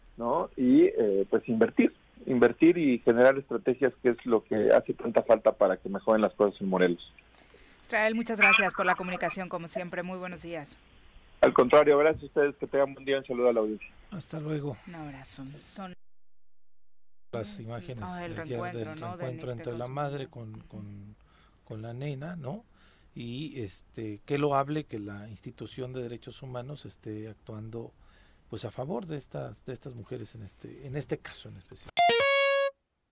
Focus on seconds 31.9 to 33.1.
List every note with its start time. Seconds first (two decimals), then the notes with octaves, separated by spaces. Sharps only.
31.99 F5
32.09 A#4
32.20 C#5